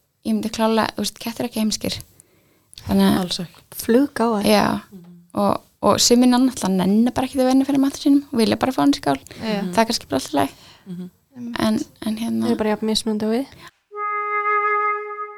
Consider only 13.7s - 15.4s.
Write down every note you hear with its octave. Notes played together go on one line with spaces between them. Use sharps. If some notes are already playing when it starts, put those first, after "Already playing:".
G#4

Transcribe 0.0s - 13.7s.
ég myndi klála, þú veist, kettir ekki heimskir. Þannig að, flug á það já og, og sem minna náttúrulega nenni bara ekki að vinna fyrir matur sínum og vilja bara fá hann í skál. Já. það er kannski bara alltaf leið en, en það hérna er bara jafn mismunandi á við.